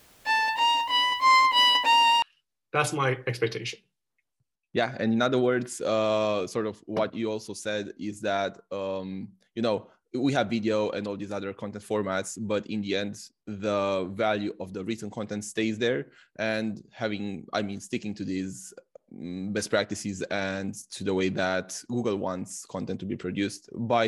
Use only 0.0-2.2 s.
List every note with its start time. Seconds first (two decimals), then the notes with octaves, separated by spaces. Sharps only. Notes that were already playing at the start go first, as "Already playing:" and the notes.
0.26 A5
0.58 A#5
0.90 B5
1.22 C6
1.53 B5
1.86 A#5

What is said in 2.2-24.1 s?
that's my expectation. Yeah and in other words uh, sort of what you also said is that um, you know we have video and all these other content formats but in the end the value of the written content stays there. And having i mean sticking to these mm, best practices and to the way that google wants content to be produced by